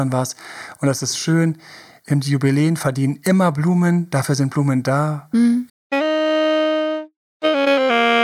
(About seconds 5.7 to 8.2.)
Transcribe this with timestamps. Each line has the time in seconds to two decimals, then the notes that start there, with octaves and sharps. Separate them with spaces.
5.92 C#4
6.01 D#4
7.43 D#4
7.54 C#4
7.67 C#4
7.78 C4
7.90 A#3